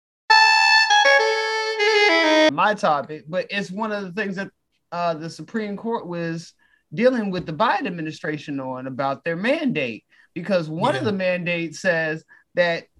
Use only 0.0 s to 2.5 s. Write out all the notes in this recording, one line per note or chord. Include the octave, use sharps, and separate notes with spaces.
A5
G#5
C#5
A4
G#4
A4
G#4
E4
D#4